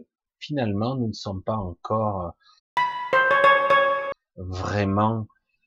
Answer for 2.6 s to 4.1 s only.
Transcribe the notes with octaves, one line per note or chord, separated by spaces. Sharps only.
B5
C5
C#5
C#5
C#5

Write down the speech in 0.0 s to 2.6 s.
finalement, nous ne sommes pas encore